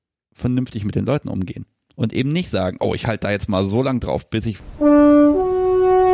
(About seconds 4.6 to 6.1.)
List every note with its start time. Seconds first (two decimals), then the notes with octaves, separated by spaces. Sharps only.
4.81 D4
5.35 F#4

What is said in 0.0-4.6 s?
vernünftig mit den Leuten umgehen und eben nicht sagen, oh, ich halte da jetzt mal so lang drauf, bis ich